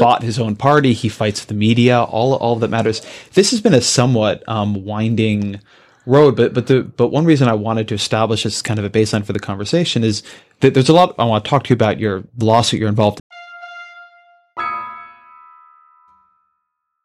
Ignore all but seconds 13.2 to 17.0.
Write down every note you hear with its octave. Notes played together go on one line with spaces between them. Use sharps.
F5
F5
B5 D#6 E6 G#6 C#7